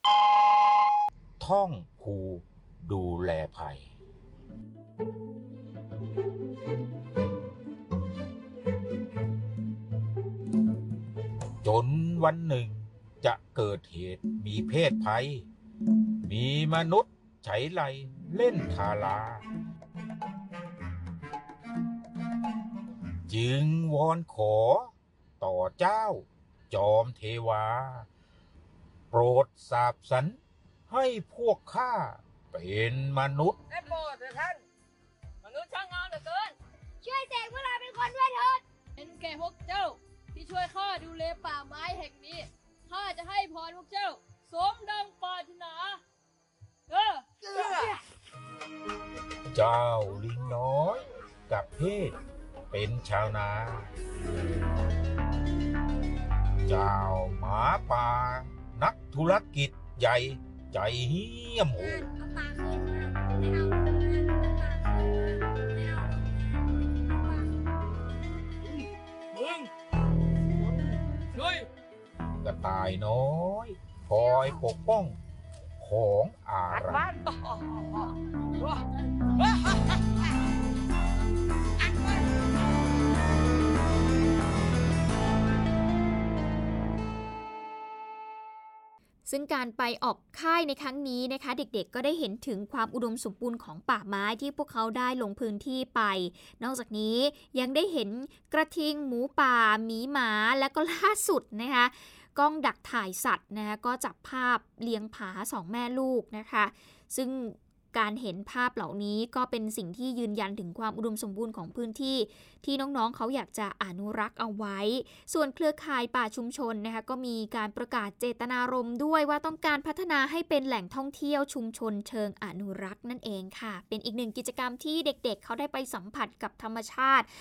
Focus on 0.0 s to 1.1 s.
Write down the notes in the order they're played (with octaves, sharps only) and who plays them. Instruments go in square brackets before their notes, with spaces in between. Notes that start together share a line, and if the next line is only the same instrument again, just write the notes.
[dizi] G#5 [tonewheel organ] C6